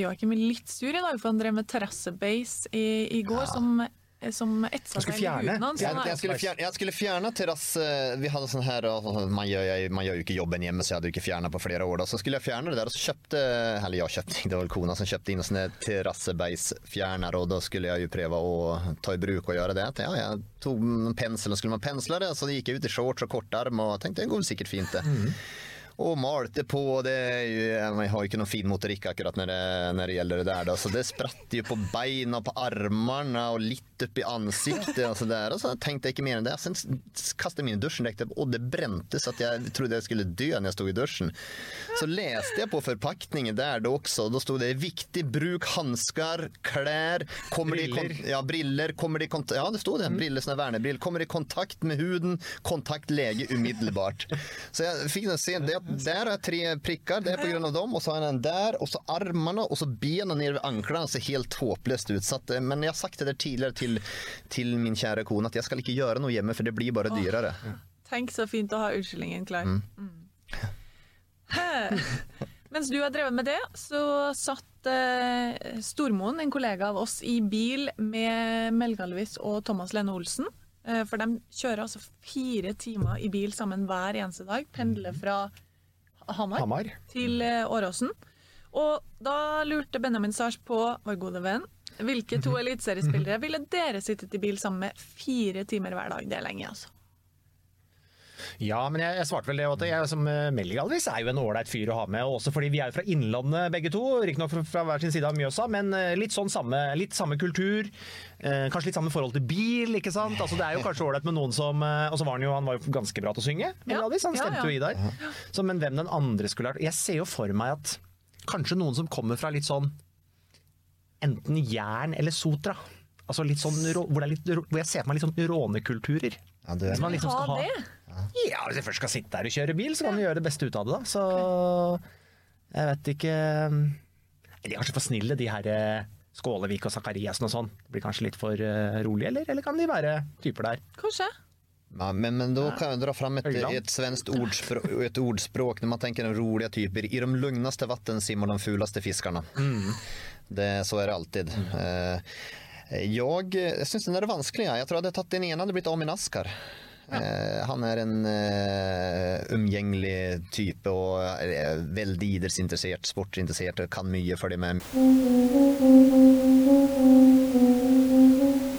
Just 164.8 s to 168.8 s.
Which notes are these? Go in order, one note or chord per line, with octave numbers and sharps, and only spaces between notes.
C4
B3
C#4
C4
C4
C4
C#4
C4
B3
C4
C4
C#4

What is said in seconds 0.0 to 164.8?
Joakim er litt sur i dag, for han drev med terrassebase i, i går, som, eh, som etsa seg i huden hans. jeg, jeg, skulle fjerne, jeg skulle fjerne terrasse Vi hadde sånn her altså, man, gjør, jeg, man gjør jo ikke jobben hjemme, så jeg hadde jo ikke fjerna på flere år. Da. Så skulle jeg fjerne det der, og så kjøpte Eller jeg kjøpte, det var kona som kjøpte inn en sånn terrassebeisfjerner, og da skulle jeg jo prøve å ta i bruk og gjøre det. Ja, jeg tok penselen, skulle man pensle det, så gikk jeg ut i shorts og kortarm og tenkte det går sikkert fint, det. Og malte på. Det er jo, jeg har jo ikke noen fin motorikk akkurat når det, når det gjelder det der. Da. Så det spratt jo på beina og på armene og litt midt opp i ansiktet og så der, og så tenkte jeg ikke mer enn det. Sen kastet jeg meg i dusjen, og och det brente så jeg jag trodde jeg skulle dø når jeg stod i dusjen. Så leste jeg på forpakningen der det også, og da stod det viktig bruk, hansker, klær', kommer briller. i ja, briller, kommer de ja det stod det, briller, såna vernebriller. kommer i kontakt med huden, kontakt lege umiddelbart. Så jeg fikk den se, det, Der har jeg tre prikker, det er på grunn av dem Og så har jeg den der, og så armene, og så bena nede ved anklene. ser helt håpløst ut. Så eh, men jeg har sagt det tidligere tidigare till, til, min kjære kone at jeg skal ikke gjøre noe hjemme for det blir bara dyrare. Tenk så fint å ha unnskyldningen klar. Mm. Mm. Mens du har drevet med det, så satt eh, Stormoen, en kollega av oss, i bil med Melgalvis og Thomas Lene Olsen. Eh, for de kjører altså fire timer i bil sammen hver eneste dag. Pendler fra Hamar, Hamar. til eh, Åråsen. Og da lurte Benjamin Sars på, vår gode venn, hvilke to eliteseriespillere ville dere sittet i bil sammen med fire timer hver dag? Det er lenge, altså. Ja, men jeg, jeg svarte vel det at jeg som Melgalvis Melly er jo en ålreit fyr å ha med. Også fordi vi er jo fra Innlandet begge to, riktignok fra, fra hver sin side av Mjøsa, men eh, litt sånn samme, litt samme kultur. Eh, kanskje litt samme forhold til bil, ikke sant. Altså, det er jo kanskje ålreit med noen som eh, Og så var han jo, han var jo ganske bra til å synge, Melgalvis. Han stemte jo i der. Så, men hvem den andre skulle vært Jeg ser jo for meg at kanskje noen som kommer fra litt sånn enten jern eller Sotra. Altså litt sånn, hvor, det er litt, hvor jeg ser for meg litt sånn rånekulturer. Ja, du, er... man liksom skal Ha det? ja, hvis jeg først skal sitte der og kjøre bil, så kan du gjøre det beste ut av det, da. Så jeg vet ikke De er kanskje for snille, de her eh, Skålevik og Sakariassen og sånn. Blir kanskje litt for eh, rolig, eller? Eller kan de være typer der? Kanskje. Ja, men, men da kan jeg dra fram et, et ett svenskt ordspråk, et ordspråk når man tenker de rolige typer. I de lugneste vatten simmar de fulaste fiskarna. Det, så är det alltid. Eh, Jag, jag syns den är vanskelig. Jeg tror jeg hadde tatt den ene, hadde blitt Amin Askar. Ja. han er en uh, umgjengelig type og er veldig idrettsinteressert, sportsinteressert kan mye, følger med